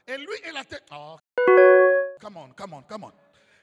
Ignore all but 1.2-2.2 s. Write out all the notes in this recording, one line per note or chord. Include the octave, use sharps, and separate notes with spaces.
B4
F#4
C#5